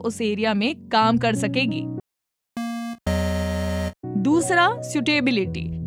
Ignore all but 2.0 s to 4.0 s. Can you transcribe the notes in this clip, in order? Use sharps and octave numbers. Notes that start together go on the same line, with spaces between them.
A#3
E2 F#3 D#5